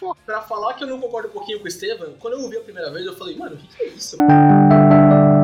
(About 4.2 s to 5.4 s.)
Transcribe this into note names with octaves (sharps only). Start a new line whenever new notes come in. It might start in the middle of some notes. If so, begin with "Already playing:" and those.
Already playing: D4 F#5
D3 G5
G3 F#5
D3 E5
D4 E5
D3 D5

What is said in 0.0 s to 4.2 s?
Pra falar que eu não concordo um pouquinho com o Estevam, quando eu ouvi a primeira vez, eu falei, mano, o que, que é isso?